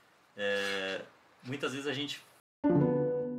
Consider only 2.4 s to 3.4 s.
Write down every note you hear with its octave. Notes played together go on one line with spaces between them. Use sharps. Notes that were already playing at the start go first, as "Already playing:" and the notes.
D4
F3
D3
B3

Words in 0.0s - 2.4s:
é, muitas vezes a gente